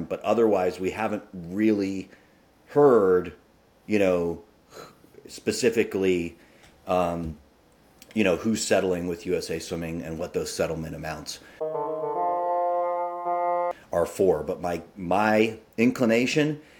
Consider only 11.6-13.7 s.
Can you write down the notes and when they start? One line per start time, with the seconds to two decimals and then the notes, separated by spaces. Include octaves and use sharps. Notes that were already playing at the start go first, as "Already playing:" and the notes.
11.61 D#3
11.74 D3
11.87 D#3
12.02 D3
12.15 F3
13.26 F3